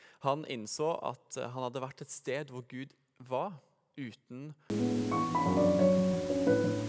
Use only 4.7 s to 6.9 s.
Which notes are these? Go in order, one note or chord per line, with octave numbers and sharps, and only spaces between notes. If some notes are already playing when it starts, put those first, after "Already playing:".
Already playing: A2 G#3
B3
B3
E3 C#6
E3
B5
F#2
D5
F#2
F#3 C#5
F#3
F#3
C#4
A2 B4
A2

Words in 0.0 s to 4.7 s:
han innså at eh, han hadde vært et sted hvor Gud var, uten